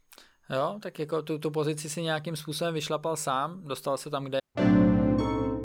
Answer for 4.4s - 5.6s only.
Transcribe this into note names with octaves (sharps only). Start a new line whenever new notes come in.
B1 A2 F#3 A3 C4 D4 C5 E5
C#4 D#4 A4 C#6